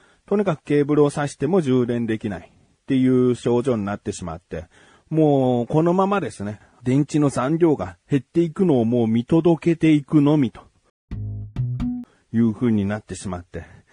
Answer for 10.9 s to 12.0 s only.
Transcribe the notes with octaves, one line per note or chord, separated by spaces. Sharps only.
G#1
B2
B3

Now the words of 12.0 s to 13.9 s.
いう風になってしまって。